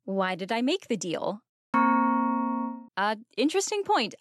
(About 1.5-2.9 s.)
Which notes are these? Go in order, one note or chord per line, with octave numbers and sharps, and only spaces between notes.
A#3 C4 A#5 C#6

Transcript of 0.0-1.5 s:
Why did I make the deal?